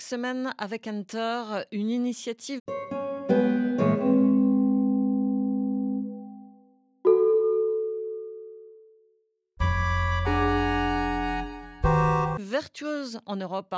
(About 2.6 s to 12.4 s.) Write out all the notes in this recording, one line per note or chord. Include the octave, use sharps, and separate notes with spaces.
C5 C#5
C#4
G#3 B3 B4 G5
A#2 E3 G#3 C#5
G#3 C4 B4 G5
F#4 A4
F1 F2 C#5 B5 D6
D4 G#4 F#5 G#5 A#5 D6
D#3 F#4 G4 B4 C5 A#5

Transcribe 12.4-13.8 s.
vertueuse en Europe à